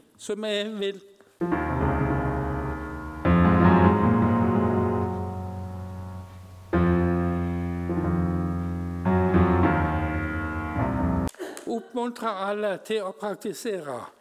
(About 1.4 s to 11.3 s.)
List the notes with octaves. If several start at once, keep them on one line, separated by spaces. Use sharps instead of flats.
F3
D#2 D#3
C3
C#2 C#3
C#3
D#2 D#3
F2 F3
G#2 G#3
F3
F#2 F#3
G#2 G#3
A#2 A#3
G#2 G#3
F#3
G#3
F#2 F#3
F2 F3
F3
D#3
F2 F3
F#2 F#3
F#3
F2 F3
D#2 D#3
A#2
C2 C3
F2